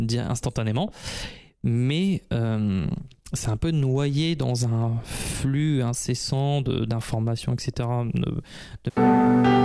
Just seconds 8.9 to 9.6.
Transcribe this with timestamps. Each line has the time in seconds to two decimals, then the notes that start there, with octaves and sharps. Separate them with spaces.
8.97 B2 G3 B3 A4
9.44 G4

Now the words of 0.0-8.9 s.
instantanément. Mais euh, c'est un peu noyé dans un flux incessant d'informations, etc. De,